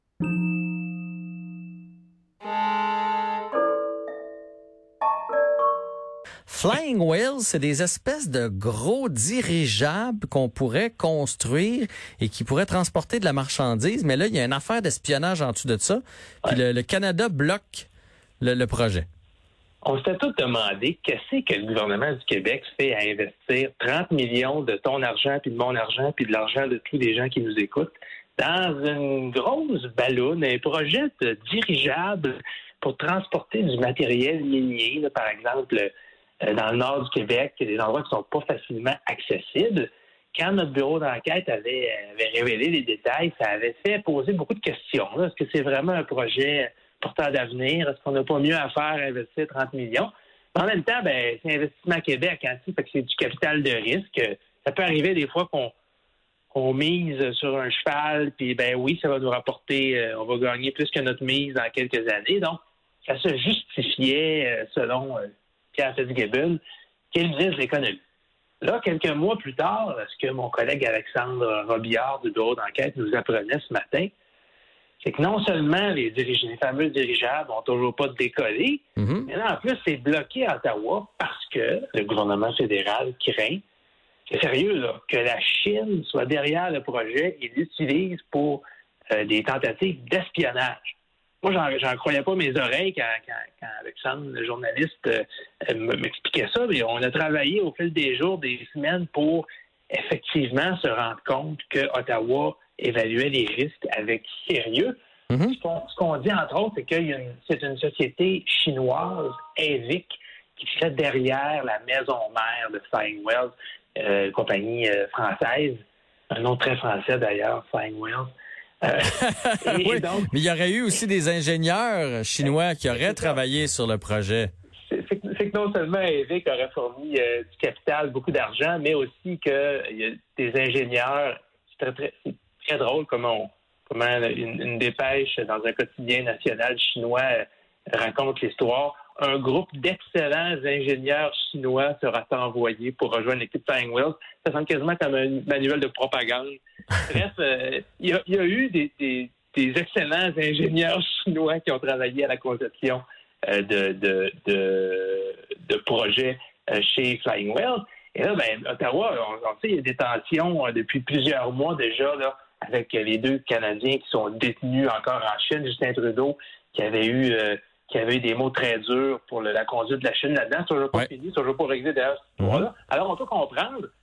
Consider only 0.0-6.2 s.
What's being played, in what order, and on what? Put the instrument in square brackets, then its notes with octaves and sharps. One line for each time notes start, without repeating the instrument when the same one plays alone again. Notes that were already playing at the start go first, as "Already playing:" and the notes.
[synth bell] F3 D#4 E7
[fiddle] G#3 A4
[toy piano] E4 A4 B4 C5 D5 C6
E5
D#5 E5 A5 A#5 C#6
A#4 D5
A#4 C6 C#6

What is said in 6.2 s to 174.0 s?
Flying Whales, c'est des espèces de gros dirigeables qu'on pourrait construire et qui pourraient transporter de la marchandise, mais là il y a une affaire d'espionnage en dessous de ça. Puis le, le Canada bloque le, projet. On s'était tous demandé qu'est-ce que le gouvernement du Québec fait à investir 30 millions de ton argent, puis de mon argent, puis de l'argent de tous les gens qui nous écoutent dans une grosse ballonne, un projet de dirigeable pour transporter du matériel minier, par exemple, euh, dans le nord du Québec, des endroits qui sont pas facilement accessibles. Quand notre bureau d'enquête avait, révélé les détails, ça avait fait poser beaucoup de questions. Est-ce que c'est vraiment un projet porteur d'avenir? Est-ce qu'on n'a pas mieux à faire à investir 30 millions? En même temps, ben, c'est Investissement Québec, hein, que c'est du capital de risque. Ça peut arriver des fois qu'on mise sur un cheval, puis ben oui, ça va nous rapporter, euh, on va gagner plus que notre mise dans quelques années. Donc, ça se justifiait, euh, selon euh, Pierre Fitzgibbon, qu'il de l'économie. Là, quelques mois plus tard, ce que mon collègue Alexandre Robillard du bureau d'enquête nous apprenait ce matin, c'est que non seulement les, les fameux dirigeables n'ont toujours pas décollé, mm-hmm. mais là, en plus, c'est bloqué à Ottawa parce que le gouvernement fédéral craint, c'est sérieux, là, que la Chine soit derrière le projet et l'utilise pour euh, des tentatives d'espionnage. Moi, j'en croyais pas mes oreilles quand, quand, Alexandre, le journaliste, euh, m'expliquait ça. Mais on a travaillé au fil des jours, des semaines pour effectivement se rendre compte que Ottawa évaluer les risques avec sérieux. Mhm. Ce qu'on dit, entre autres, c'est que c'est une société chinoise, EVIC, qui serait derrière la maison mère de Flying Wells, euh, compagnie euh, française, un nom très français d'ailleurs, Flying Wells. Euh, mais il y aurait eu aussi des ingénieurs chinois qui auraient travaillé sur le projet. C'est que non seulement EVIC aurait fourni du capital, beaucoup d'argent, mais aussi qu'il y a des ingénieurs, c'est très, très, très drôle comment, comment une, dépêche dans un quotidien national chinois euh, raconte l'histoire. Un groupe d'excellents ingénieurs chinois sera envoyé pour rejoindre l'équipe Flying Wheels. Ça semble quasiment comme un manuel de propagande. Bref, euh, il y, a eu des, excellents ingénieurs chinois qui ont travaillé à la conception euh, de, de, de, projets chez Flying Wheels. Et là, ben, Ottawa, on, on sait, il y a des tensions depuis plusieurs mois déjà là, avec les deux Canadiens qui sont détenus encore en Chine, Justin Trudeau, qui avait eu euh, qui avait eu des mots très durs pour la conduite de la Chine là-dedans. N'a pas fini, ça n'a pas réglé derrière ce là mhm. Alors, on peut comprendre